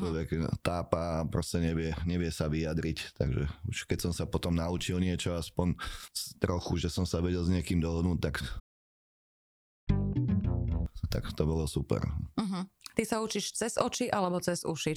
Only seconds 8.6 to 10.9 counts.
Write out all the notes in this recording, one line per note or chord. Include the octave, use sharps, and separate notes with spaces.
G1 G2 D3 G3
B2 D4
F#2 A2 F#3 G#3
A#1 F2 A#2
A#1 E2